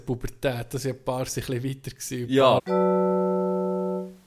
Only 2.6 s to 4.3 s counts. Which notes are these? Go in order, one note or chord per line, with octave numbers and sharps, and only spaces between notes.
F#3 F#4 B4 D5 A5 E6